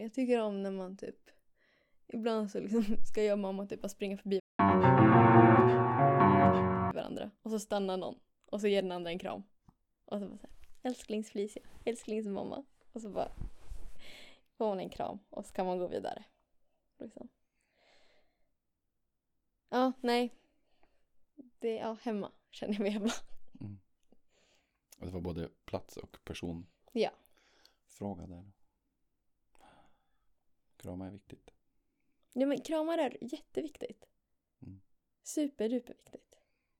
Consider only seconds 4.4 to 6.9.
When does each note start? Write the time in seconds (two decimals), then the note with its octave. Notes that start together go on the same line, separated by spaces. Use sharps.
4.59 G2
4.69 F#2
4.83 C3
4.98 A2
5.12 A#2
5.33 A#2
5.56 B2
5.98 C#3
6.20 G2
6.41 F#2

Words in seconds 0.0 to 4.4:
jag tycker om när man typ... Ibland så liksom ska jag och mamma typ bara springa förbi